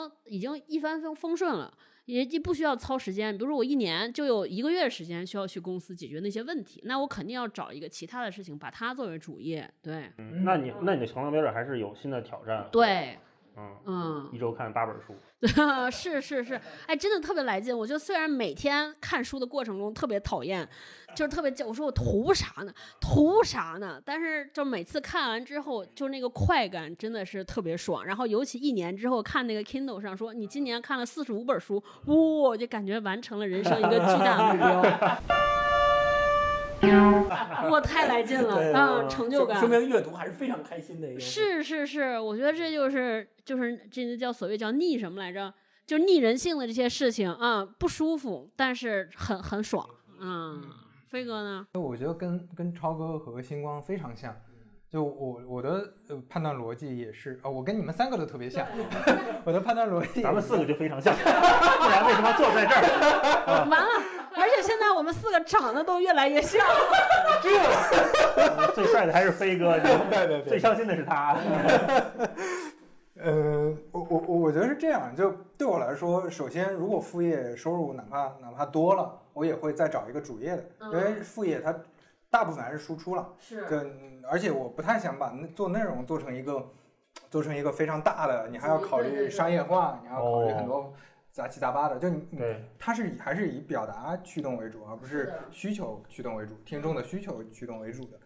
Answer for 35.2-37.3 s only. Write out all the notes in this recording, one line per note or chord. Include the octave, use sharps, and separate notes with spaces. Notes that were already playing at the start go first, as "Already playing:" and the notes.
D5 F5
G#3 G4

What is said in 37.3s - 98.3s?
哇，太来劲了，嗯，成就感。说明阅读还是非常开心的一个。是是是，我觉得这就是就是这叫所谓叫逆什么来着？就逆人性的这些事情啊、不舒服，但是很很爽。嗯，飞哥呢？我觉得跟跟超哥和星光非常像。就我我的呃判断逻辑也是啊、我跟你们三个都特别像。我的判断逻辑，咱们四个就非常像， 不然为什么坐在这儿？完了，而且现在我们四个长得都越来越像。这最帅的还是飞哥，对对对最伤心的是他。呃，我我我我觉得是这样，就对我来说，首先如果副业收入哪怕哪怕多了，我也会再找一个主业的，因为副业它大部分还是输出了。是就嗯而且我不太想把那做内容做成一个做成一个非常大的，你还要考对对对虑商业化，你还要考虑哦很多杂七杂八的。就你它是以还是以表达驱动为主，而不是需求驱动为主，听众的需求驱动为主的。